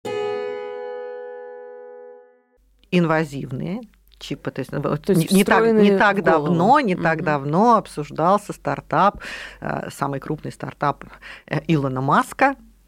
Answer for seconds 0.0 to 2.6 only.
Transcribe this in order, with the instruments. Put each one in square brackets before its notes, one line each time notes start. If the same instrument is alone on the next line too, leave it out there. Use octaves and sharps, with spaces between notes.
[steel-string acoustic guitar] B3 G#4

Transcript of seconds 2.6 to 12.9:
инвазивные, чипы. То есть, ну, то есть не, так, не так давно, не так давно обсуждался стартап, э, самый крупный стартап э, Илона Маска,